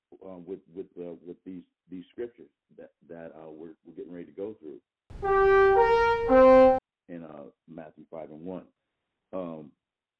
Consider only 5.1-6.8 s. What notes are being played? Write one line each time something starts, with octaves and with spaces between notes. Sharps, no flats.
G4
A#4
C4